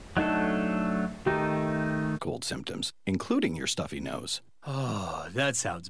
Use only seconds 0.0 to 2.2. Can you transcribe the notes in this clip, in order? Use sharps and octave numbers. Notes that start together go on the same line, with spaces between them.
F#3 A3 D4 D#4 A4
D#3 A3 D#4 G4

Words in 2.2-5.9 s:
cold symptoms, including your stuffy nose. Oh, that sounds